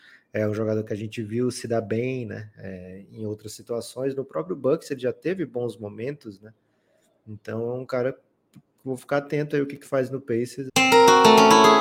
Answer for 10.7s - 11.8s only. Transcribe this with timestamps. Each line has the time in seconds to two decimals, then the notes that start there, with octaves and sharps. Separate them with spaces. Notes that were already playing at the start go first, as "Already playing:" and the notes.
10.76 C4
10.92 A#4
11.08 F#4
11.25 A3
11.38 C#4
11.51 E4
11.64 G#4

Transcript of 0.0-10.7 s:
é um jogador que a gente viu se dar bem, né? É, em outras situações. No próprio Bucks ele já teve bons momentos, né? Então é um cara vou ficar atento aí o que, que faz no Pacers.